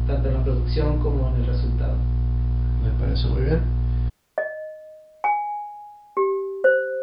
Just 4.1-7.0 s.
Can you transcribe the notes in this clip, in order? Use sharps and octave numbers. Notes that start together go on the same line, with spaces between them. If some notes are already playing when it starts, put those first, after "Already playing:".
D#5
G#5
G4
C5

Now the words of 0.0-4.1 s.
Tanto en la producción como en el resultado. Me parece muy bien.